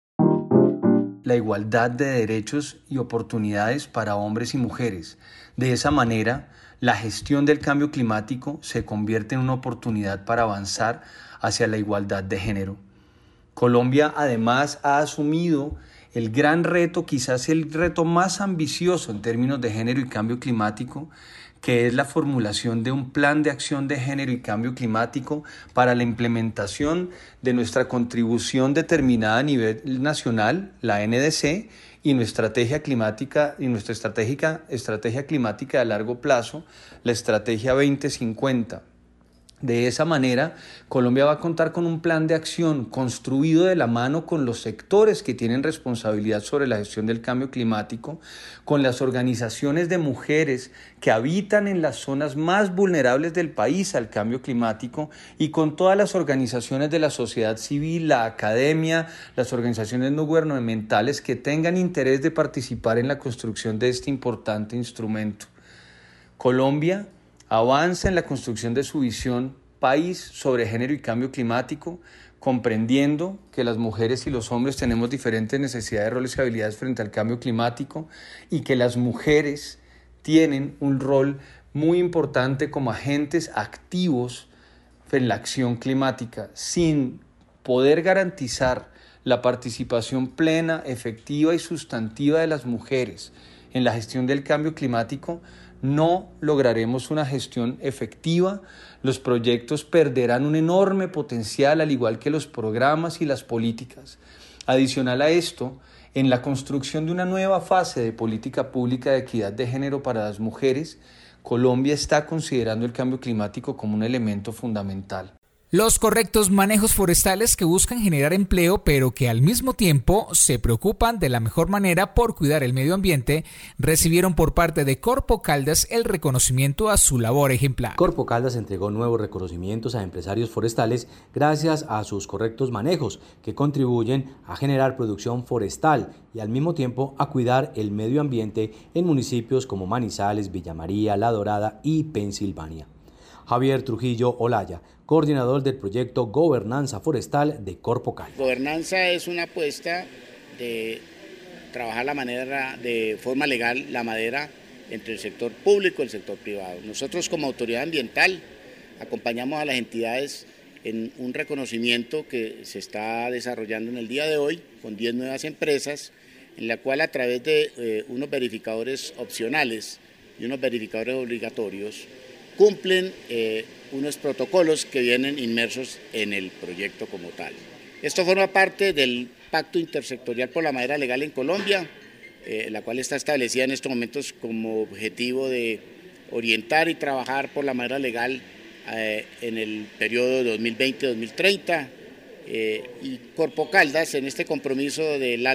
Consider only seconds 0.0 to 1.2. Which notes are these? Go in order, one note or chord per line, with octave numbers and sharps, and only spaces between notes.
D#3 G3 A#3 F4
C3 F3 G#3 D4 F4
A#2 G3 D4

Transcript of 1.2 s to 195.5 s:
la igualdad de derechos y oportunidades para hombres y mujeres. De esa manera, la gestión del cambio climático se convierte en una oportunidad para avanzar hacia la igualdad de género. Colombia además ha asumido el gran reto, quizás el reto más ambicioso en términos de género y cambio climático, que es la formulación de un plan de acción de género y cambio climático para la implementación de nuestra contribución determinada a nivel nacional, la NDC, y nuestra estrategia climática y nuestra estratégica, estrategia climática a largo plazo, la estrategia 2050. De esa manera, Colombia va a contar con un plan de acción construido de la mano con los sectores que tienen responsabilidad sobre la gestión del cambio climático, con las organizaciones de mujeres que habitan en las zonas más vulnerables del país al cambio climático y con todas las organizaciones de la sociedad civil, la academia, las organizaciones no gubernamentales que tengan interés de participar en la construcción de este importante instrumento. Colombia avanza en la construcción de su visión país sobre género y cambio climático, comprendiendo que las mujeres y los hombres tenemos diferentes necesidades, roles y habilidades frente al cambio climático y que las mujeres tienen un rol muy importante como agentes activos en la acción climática, sin poder garantizar la participación plena, efectiva y sustantiva de las mujeres en la gestión del cambio climático, no lograremos una gestión efectiva, los proyectos perderán un enorme potencial al igual que los programas y las políticas. Adicional a esto, en la construcción de una nueva fase de política pública de equidad de género para las mujeres, Colombia está considerando el cambio climático como un elemento fundamental. Los correctos manejos forestales que buscan generar empleo pero que al mismo tiempo se preocupan de la mejor manera por cuidar el medio ambiente recibieron por parte de Corpo Caldas el reconocimiento a su labor ejemplar. Corpo Caldas entregó nuevos reconocimientos a empresarios forestales gracias a sus correctos manejos que contribuyen a generar producción forestal y al mismo tiempo a cuidar el medio ambiente en municipios como Manizales, Villa María, La Dorada y Pensilvania. Javier Trujillo Olaya, coordinador del proyecto Gobernanza Forestal de Corpocal. Gobernanza es una apuesta de trabajar la manera de forma legal la madera entre el sector público y el sector privado. Nosotros como autoridad ambiental acompañamos a las entidades en un reconocimiento que se está desarrollando en el día de hoy con 10 nuevas empresas, en la cual a través de eh, unos verificadores opcionales y unos verificadores obligatorios cumplen eh, unos protocolos que vienen inmersos en el proyecto como tal. Esto forma parte del Pacto Intersectorial por la Madera Legal en Colombia, eh, la cual está establecida en estos momentos como objetivo de orientar y trabajar por la madera legal eh, en el periodo 2020-2030. y Corpo Caldas en este compromiso de la